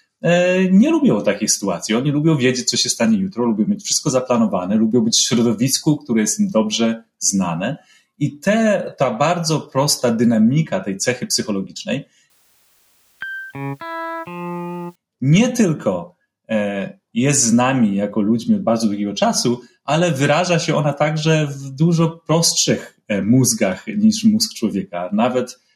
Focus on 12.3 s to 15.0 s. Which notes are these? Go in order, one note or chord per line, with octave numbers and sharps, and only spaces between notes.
G6
C#3
E4
F3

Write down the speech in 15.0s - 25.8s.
nie tylko e, jest z nami jako ludźmi od bardzo długiego czasu, ale wyraża się ona także w dużo prostszych e, mózgach niż mózg człowieka. Nawet